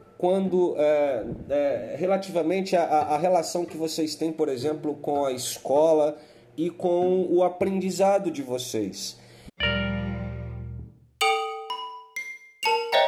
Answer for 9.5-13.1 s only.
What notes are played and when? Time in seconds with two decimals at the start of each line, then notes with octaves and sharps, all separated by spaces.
9.60 D2 A#2 F3 G3 A#4 D5
11.21 A4 G5 D#6 D7 F7 F#7
11.70 B5
12.16 C7
12.63 A#4 A5 C#7 F7
12.92 C5 C#5 D#5 E5 G5 A#5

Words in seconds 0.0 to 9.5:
quando é, é, relativamente à relação que vocês têm, por exemplo, com a escola e com o aprendizado de vocês.